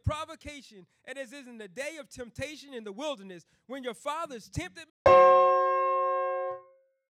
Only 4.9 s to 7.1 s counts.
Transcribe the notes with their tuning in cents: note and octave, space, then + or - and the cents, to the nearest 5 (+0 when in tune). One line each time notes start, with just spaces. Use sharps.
F#4 +0 C5 +35